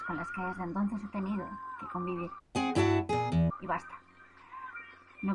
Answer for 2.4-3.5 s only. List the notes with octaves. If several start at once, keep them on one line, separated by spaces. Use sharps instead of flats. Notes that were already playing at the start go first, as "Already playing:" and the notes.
C4 G#4 F#5
G2 E4 F#4 E5 F#5 A5
A#2 G#4
E2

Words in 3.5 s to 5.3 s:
y basta. No